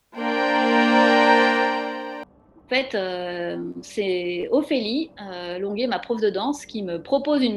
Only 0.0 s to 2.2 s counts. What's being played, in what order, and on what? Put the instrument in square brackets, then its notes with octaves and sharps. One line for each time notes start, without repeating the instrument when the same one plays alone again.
[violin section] A#3 D4 C5 D5 G5 A#5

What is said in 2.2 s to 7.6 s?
En fait, euh, c'est Ophélie euh, Longuet, ma prof de danse, qui me propose une